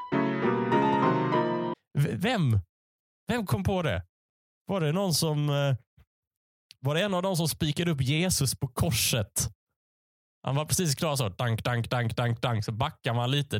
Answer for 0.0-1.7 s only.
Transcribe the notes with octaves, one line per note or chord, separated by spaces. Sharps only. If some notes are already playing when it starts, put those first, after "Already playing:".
Already playing: B5
C#3 F#3 A3 C#4 E4
B2 G3 A#3
C#3 F3 G#3 A#5
A5
A#5
C3 D#3 F#3 C6
F3 A#3 D#4 B5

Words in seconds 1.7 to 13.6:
vem? Vem kom på det? Var det någon som eh, var det en av de som spikade upp Jesus på korset? Han var precis klar så. Dank, dank, dank, dank, dank. Så backar man lite.